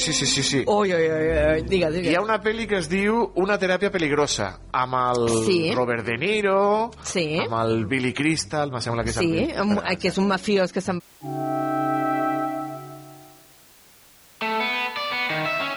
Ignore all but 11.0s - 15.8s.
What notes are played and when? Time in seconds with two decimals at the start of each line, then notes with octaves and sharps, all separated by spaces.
11.24 C#3 D#4 F#4 E5 G5
14.42 A3
14.60 B3
14.97 D5
15.12 B3
15.30 D#3
15.46 E5
15.60 C#4